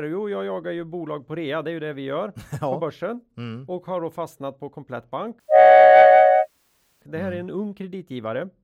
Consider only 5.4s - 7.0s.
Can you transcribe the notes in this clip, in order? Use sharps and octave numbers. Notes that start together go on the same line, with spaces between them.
C#5 D#5 F#5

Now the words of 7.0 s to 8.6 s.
Det här är en ung kreditgivare